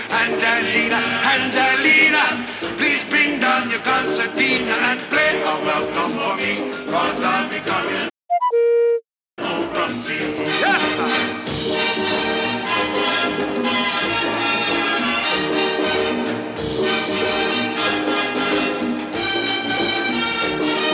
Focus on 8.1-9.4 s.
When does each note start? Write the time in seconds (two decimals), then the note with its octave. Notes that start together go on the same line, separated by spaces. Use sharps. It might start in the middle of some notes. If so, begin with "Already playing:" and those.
8.30 F5
8.41 B5
8.52 A#4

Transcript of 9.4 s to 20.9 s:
home